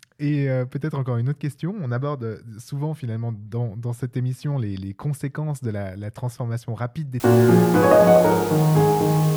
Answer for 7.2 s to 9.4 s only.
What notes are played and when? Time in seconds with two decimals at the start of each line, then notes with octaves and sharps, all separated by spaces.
7.24 A#2 F#4
7.48 F3 G#4
7.74 G#2 B4
7.83 C#5
7.91 D#5
7.99 F3
8.07 F#5
8.24 G#2 A#4
8.51 D#3
8.75 G#2 G#4
9.01 D#3